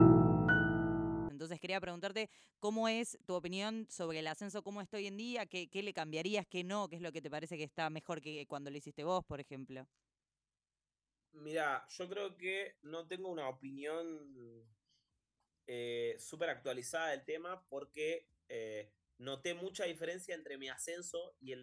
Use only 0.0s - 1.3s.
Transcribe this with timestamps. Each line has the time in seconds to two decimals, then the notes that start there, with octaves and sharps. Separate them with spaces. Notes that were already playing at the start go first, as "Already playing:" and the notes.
Already playing: B1 A2 E3 E6
0.48 F#6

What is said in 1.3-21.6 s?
Entonces quería preguntarte cómo es tu opinión sobre el ascenso, cómo está hoy en día, qué, qué le cambiarías, qué no, qué es lo que te parece que está mejor que cuando lo hiciste vos, por ejemplo. Mira, yo creo que no tengo una opinión eh, súper actualizada del tema porque eh, noté mucha diferencia entre mi ascenso y el